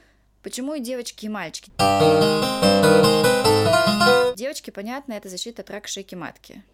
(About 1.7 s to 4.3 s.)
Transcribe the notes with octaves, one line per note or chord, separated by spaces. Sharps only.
G2 G4
D#3
G#3
C4
G2 C5
D#3 B4
G#3 C5
C4 B4
G#2 A4
E3
F4
G#3
F4
B3